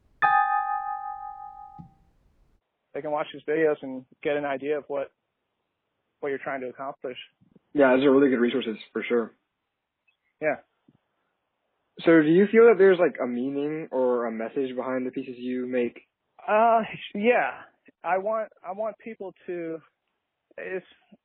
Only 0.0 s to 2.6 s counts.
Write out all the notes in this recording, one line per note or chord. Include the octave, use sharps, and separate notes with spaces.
G5 G#5 D#6 A6